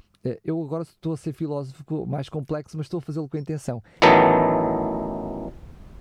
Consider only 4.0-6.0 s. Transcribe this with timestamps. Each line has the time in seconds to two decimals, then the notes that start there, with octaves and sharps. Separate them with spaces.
4.02 A1 D#3 E3 F#3 B3 A4